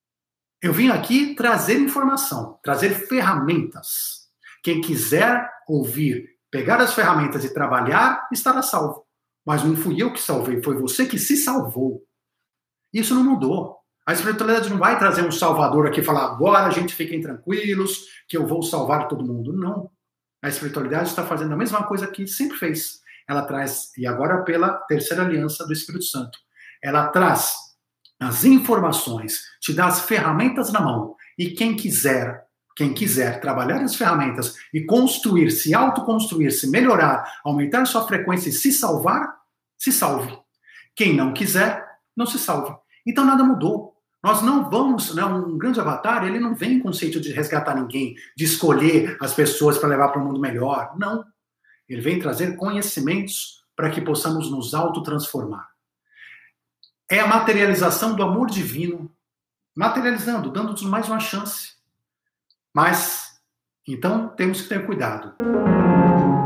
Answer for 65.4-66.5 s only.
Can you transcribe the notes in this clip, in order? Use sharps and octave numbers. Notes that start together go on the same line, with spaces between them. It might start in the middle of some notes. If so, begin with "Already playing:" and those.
Already playing: A#3 C4
G#3
F#3
F3
C#3
C#3
C#3